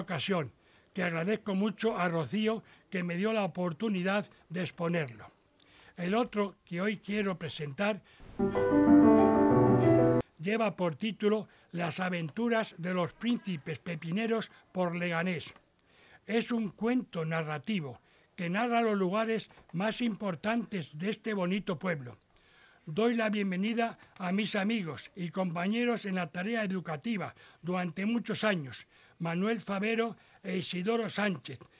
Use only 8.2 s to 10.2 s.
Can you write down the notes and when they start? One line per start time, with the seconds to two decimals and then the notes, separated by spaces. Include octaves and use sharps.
8.39 G3
8.55 B4
8.71 D4
8.87 G2
9.02 A3
9.18 G4
9.34 D4
9.50 B2
9.66 G3
9.82 E4
9.98 B3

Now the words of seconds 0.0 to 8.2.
ocasión, que agradezco mucho a Rocío que me dio la oportunidad de exponerlo. El otro que hoy quiero presentar